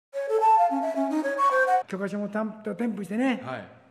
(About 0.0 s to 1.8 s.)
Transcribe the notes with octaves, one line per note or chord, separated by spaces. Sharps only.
C#5
A4
A5
F5
C#4
E5
C#4
D#4
C#5
C#6
C5
F#5